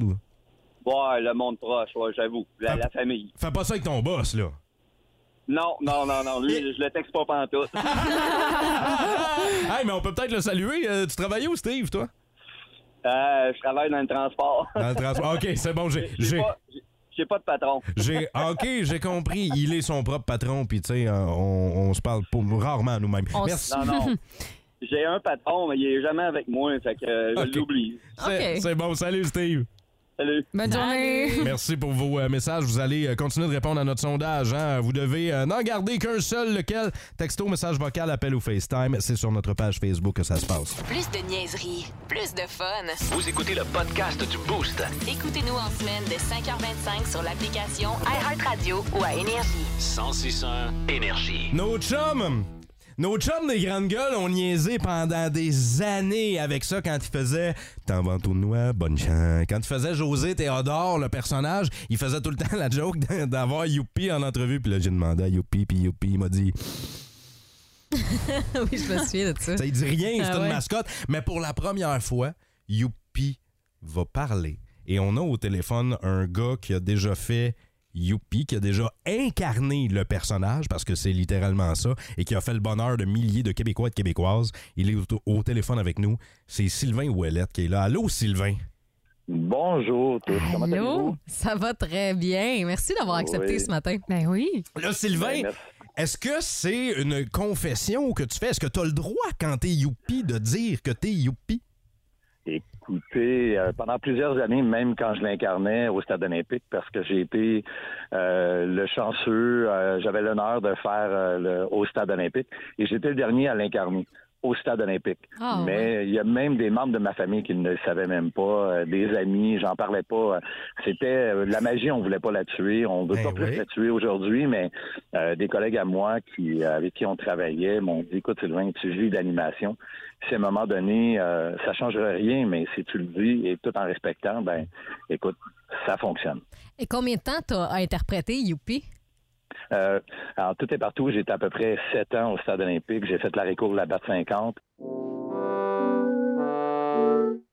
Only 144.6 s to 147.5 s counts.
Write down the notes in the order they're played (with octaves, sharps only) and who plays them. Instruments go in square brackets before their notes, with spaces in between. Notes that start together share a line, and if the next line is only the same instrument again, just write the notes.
[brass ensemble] A#1 C3
[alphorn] G3 [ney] B4
[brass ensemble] B3 C#4
[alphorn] D3
[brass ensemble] A#3 F#4 [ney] A4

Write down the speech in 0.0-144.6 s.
Ou... Ouais, le monde proche, ouais, j'avoue. La, la famille. Fais pas ça avec ton boss, là. Non, non, non, non. Lui, je le texte pas pantoute. hey, mais on peut peut-être le saluer. Euh, tu travailles où, Steve, toi? Euh, je travaille dans le transport. Dans le transport. OK, c'est bon, j'ai... J'ai j'ai- pas, j'ai- j'ai pas de patron. J'ai, OK, j'ai compris. Il est son propre patron, puis tu sais, euh, on, on se parle rarement nous-mêmes. On Merci. Non, non. J'ai un patron, mais il est jamais avec moi, fait que euh, je l'oublie. C'est bon. Salut, Steve. Salut. Bonne journée. Merci pour vos euh, messages. Vous allez euh, continuer de répondre à notre sondage. hein. Vous devez euh, n'en garder qu'un seul, lequel? Texto, message vocal, appel ou FaceTime. C'est sur notre page Facebook que ça se passe. Plus de niaiserie, plus de fun. Vous écoutez le podcast du Boost. Écoutez-nous en semaine de 5h25 sur l'application iHeartRadio ou à Énergie. 1061 Énergie. Nos chums! Nos chums des grandes gueules ont niaisé pendant des années avec ça quand ils faisaient T'en vends tout noix, bonne chance. Quand ils faisaient José Théodore, le personnage, il faisait tout le temps la joke d'avoir Youpi en entrevue. Puis là, j'ai demandé à Youpi, puis Youpi, il m'a dit oui, je me souviens de ça. Ça, il dit rien, c'est Ah une ouais. mascotte. Mais pour la première fois, Youpi va parler. Et on a au téléphone un gars qui a déjà fait Youpi, qui a déjà incarné le personnage, parce que c'est littéralement ça, et qui a fait le bonheur de milliers de Québécois et de Québécoises. Il est au, au téléphone avec nous. C'est Sylvain Ouellette qui est là. Allô, Sylvain? Bonjour tous, comment Allô? allez-vous? Ça va très bien. Merci d'avoir accepté Oui. ce matin. Ben oui. Là, Sylvain, Ben, est-ce que c'est une confession que tu fais? Est-ce que tu as le droit, quand t'es Youpi, de dire que t'es Youpi? Écoutez, euh, pendant plusieurs années, même quand je l'incarnais au Stade olympique, parce que j'ai été euh, le chanceux, euh, j'avais l'honneur de faire euh, le, au Stade olympique, et j'étais le dernier à l'incarner au Stade olympique. Ah, Mais il y a même des membres de ma famille qui ne le savaient même pas, euh, des amis, j'en parlais pas. C'était euh, la magie, on voulait pas la tuer, on veut Ben pas plus la tuer aujourd'hui, mais euh, des collègues à moi qui euh, avec qui on travaillait m'ont dit écoute Sylvain, tu vis d'animation. Si à un moment donné, euh, ça changerait rien, mais si tu le dis et tout en respectant, ben écoute, ça fonctionne. Et combien de temps t'as interprété Youpi? Euh, alors, tout est partout. J'étais à peu près sept ans au stade olympique. J'ai fait la récours de la BAT 50.